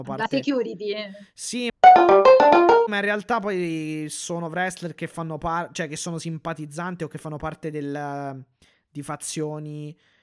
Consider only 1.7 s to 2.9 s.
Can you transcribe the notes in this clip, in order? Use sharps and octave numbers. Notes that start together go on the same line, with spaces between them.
F#5
F4
G3
C5
D4
F4
A#4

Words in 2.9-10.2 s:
ma in realtà poi sono wrestler che fanno parte, cioè che sono simpatizzanti o che fanno parte del, di fazioni.